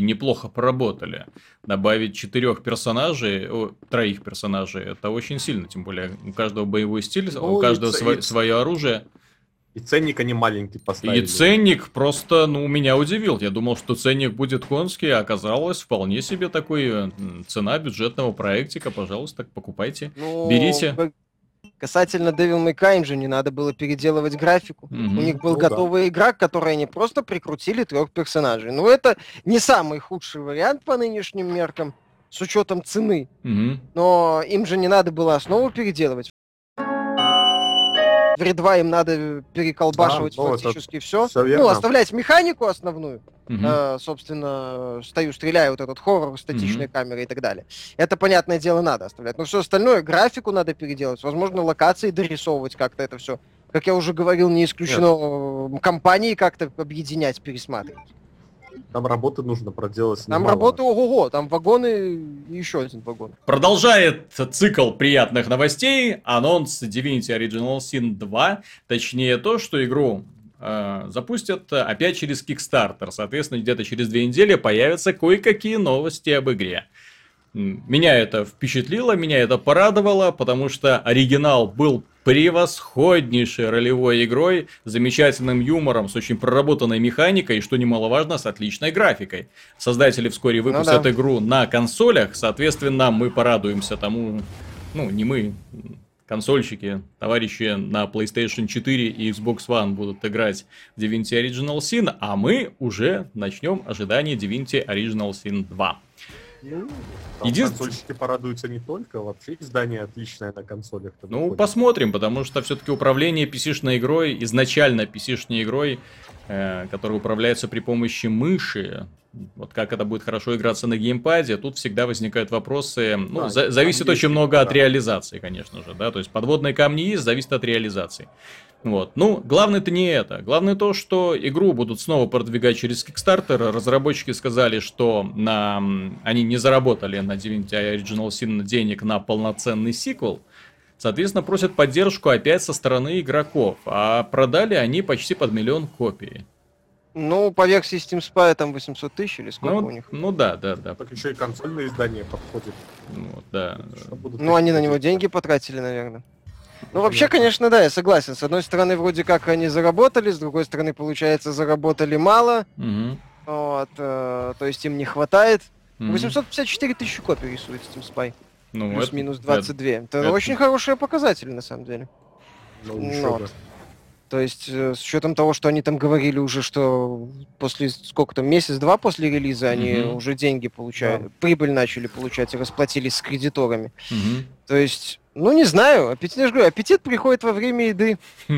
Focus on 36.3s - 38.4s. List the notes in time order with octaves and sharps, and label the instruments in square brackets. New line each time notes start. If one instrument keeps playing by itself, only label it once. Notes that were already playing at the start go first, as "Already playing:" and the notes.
[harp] A2 C#4
[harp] C3 F#5 D#6 [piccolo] F#7
[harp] C#5 D#5 G#5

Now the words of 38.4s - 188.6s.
В 2 им надо переколбашивать Да, ну, это фактически все. Ну, оставлять механику основную. Мгм. Э, собственно, стою, стреляю, вот этот хоррор, статичная Мгм. камера и так далее. Это, понятное дело, надо оставлять. Но все остальное, графику надо переделать, возможно, локации дорисовывать как-то это все. Как я уже говорил, не исключено э, компании как-то объединять, пересматривать. Там работы нужно проделать Там немало. работа ого-го, там вагоны и еще один вагон. Продолжает цикл приятных новостей анонс Divinity Original Sin 2. Точнее то, что игру э, запустят опять через Kickstarter. Соответственно, где-то через две недели появятся кое-какие новости об игре. Меня это впечатлило, меня это порадовало, потому что оригинал был превосходнейшей ролевой игрой, замечательным юмором, с очень проработанной механикой и, что немаловажно, с отличной графикой. Создатели вскоре выпустят да. игру на консолях, соответственно, мы порадуемся тому, ну, не мы, консольщики, товарищи на PlayStation 4 и Xbox One будут играть в Divinity Original Sin, а мы уже начнем ожидание Divinity Original Sin 2. Ну, там Единственное- консольщики порадуются не только, вообще издание отличное на консолях. Ну, посмотрим, потому что все-таки управление PC-шной игрой, изначально PC-шной игрой, э, которая управляется при помощи мыши, вот как это будет хорошо играться на геймпаде, тут всегда возникают вопросы. Ну, Да, за- зависит очень много от да. реализации, конечно же, да. То есть подводные камни есть, зависит от реализации. Вот. Ну, главное-то не это. Главное то, что игру будут снова продвигать через Kickstarter. Разработчики сказали, что на... они не заработали на Divinity Original Sin денег на полноценный сиквел. Соответственно, просят поддержку опять со стороны игроков. А продали они почти под миллион копий. Ну, по версии Steam Spy там 800 тысяч или сколько Ну, у них. ну да, да, да. Так еще и консольное издание подходит. Вот, да. Ну, они на него деньги потратили, наверное. Ну, вообще, конечно, да, я согласен. С одной стороны, вроде как они заработали, с другой стороны, получается, заработали мало. Мгм. Вот, э, то есть им не хватает. Мгм. 854 тысячи копий рисует Steam Spy. Ну, Плюс-минус это- 22. Это, это- очень хорошие показатели, на самом деле. Ну, Ну, вот. То есть, э, с учетом того, что они там говорили уже, что после сколько там, месяц-два после релиза они Мгм. уже деньги получают, прибыль начали получать и расплатились с кредиторами. Мгм. То есть, ну не знаю, аппетит, я же говорю, аппетит приходит во время еды.